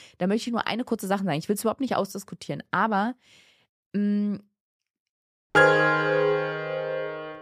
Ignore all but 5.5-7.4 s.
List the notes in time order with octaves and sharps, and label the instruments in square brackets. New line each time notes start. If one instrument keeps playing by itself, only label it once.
[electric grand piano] D#3 F6 G#6 [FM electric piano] G#4 B4 C5